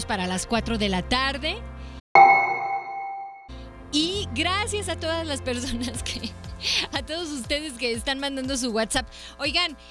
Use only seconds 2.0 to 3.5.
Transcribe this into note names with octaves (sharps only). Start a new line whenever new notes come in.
G5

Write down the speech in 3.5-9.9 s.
Y gracias a todas las personas que, a todos ustedes que están mandando su WhatsApp. Oigan,